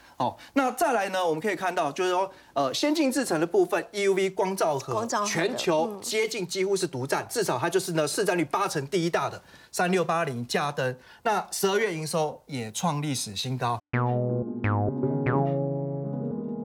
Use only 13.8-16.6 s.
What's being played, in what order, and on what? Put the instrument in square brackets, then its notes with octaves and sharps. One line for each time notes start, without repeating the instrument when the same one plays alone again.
[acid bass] B2 [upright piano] A#3
[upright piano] G#3
A#2
B2
[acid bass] G#2 [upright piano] B2
[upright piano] C#3
B2
C#3
D#3
[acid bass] B2 [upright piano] G3
[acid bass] C#3 [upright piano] E3
[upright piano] G#3
B3
A#3
G#3
A#3
A#3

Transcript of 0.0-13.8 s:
哦，那再来呢？我们可以看到，就是说，呃，先进制程的部分，EUV 光照盒，全球接近几乎是独占，至少它就是呢市占率八成第一大的三六八零加登。那十二月营收也创历史新高。